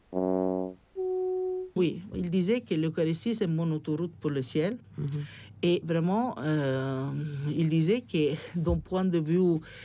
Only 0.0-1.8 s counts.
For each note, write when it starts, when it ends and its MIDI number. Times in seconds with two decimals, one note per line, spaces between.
0.13 0.68 42
0.97 1.65 66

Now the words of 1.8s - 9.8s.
Oui, il disait que l'Eucharistie, c'est mon autoroute pour le ciel. Mhm. Et vraiment, euh, il disait que d'un point de vue euh,